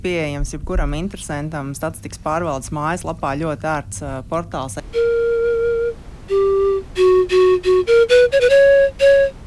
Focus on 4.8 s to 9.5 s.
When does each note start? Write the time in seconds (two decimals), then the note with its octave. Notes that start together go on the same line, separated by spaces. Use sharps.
4.94 A#4
6.29 G4
6.97 F#4
7.30 F#4
7.65 F#4
7.87 A#4
8.09 B4
8.32 C#5
8.41 B4
8.50 C#5
9.00 C#5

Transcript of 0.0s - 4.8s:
pieejams jebkuram interesantam, statistikas pārvaldes mājaslapā ļoti ērts uh, portāls